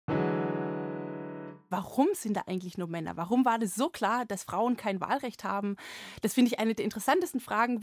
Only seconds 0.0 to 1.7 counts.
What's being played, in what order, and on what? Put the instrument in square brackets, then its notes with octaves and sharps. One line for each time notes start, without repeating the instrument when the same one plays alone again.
[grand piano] D3 E3 F#3 G#3